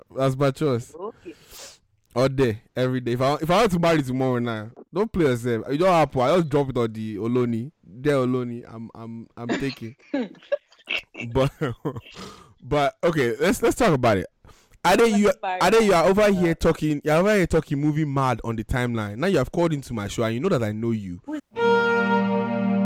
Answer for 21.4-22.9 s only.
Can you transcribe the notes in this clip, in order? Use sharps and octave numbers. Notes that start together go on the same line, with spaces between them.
A#2 G3 A#3 A#4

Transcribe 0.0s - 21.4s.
That's my choice. okay. All day, every day. If I if I want to marry tomorrow now, don't play yourself. You don't happen. I just drop it on the Oloni. There Oloni. I'm I'm I'm taking. but but okay, let's let's talk about it. Are they you are they you are over here talking you're over here talking movie mad on the timeline. Now you have called into my show and you know that I know you.